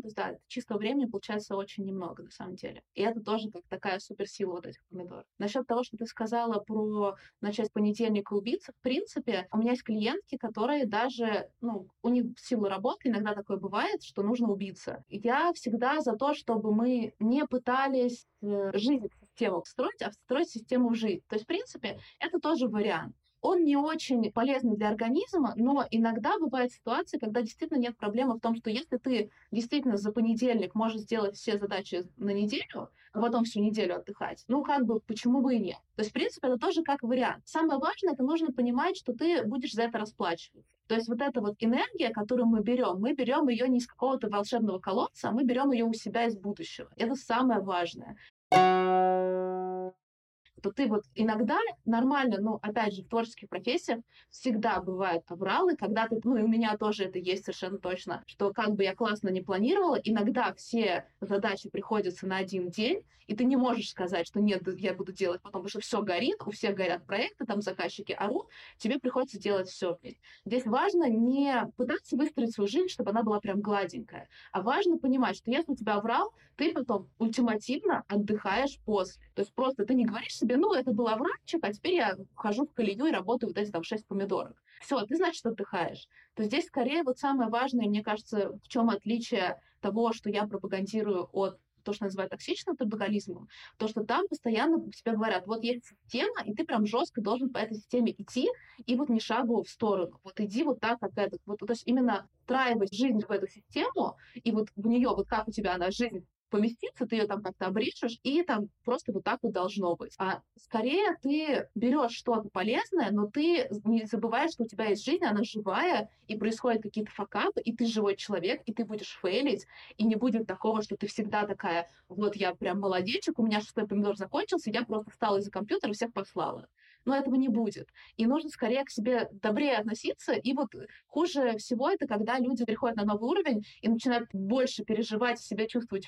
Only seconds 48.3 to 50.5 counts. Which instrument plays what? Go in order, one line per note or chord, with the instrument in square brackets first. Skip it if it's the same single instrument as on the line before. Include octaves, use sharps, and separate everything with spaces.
[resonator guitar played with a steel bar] F#3 C#5 F#5